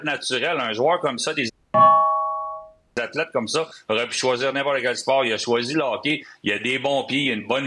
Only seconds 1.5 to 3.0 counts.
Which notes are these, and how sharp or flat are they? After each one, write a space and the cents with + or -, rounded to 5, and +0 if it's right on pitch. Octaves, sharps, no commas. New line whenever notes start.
D#5 +35 G#5 -10 C#6 +10